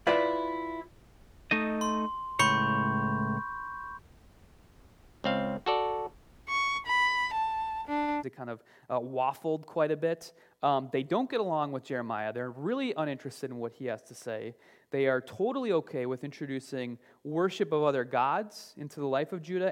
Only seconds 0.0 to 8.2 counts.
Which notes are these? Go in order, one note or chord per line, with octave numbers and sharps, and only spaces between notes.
E4 F4 B4 D5 E5
A3 D#4 D#5
C6
C#2 A2 C#5 B5 C#6 G6
C#2 C4 F5
F#4 A4 D5
C#6
B5
A5
D4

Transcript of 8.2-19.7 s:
They kind of uh, waffled quite a bit. Um, they don't get along with Jeremiah. They're really uninterested in what he has to say. They are totally okay with introducing worship of other gods into the life of Judah